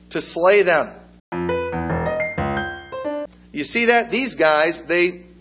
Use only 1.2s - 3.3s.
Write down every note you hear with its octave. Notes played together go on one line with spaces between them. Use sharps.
F2
B4
E2
E1
D#5
C7
C#2
G6
C5
D4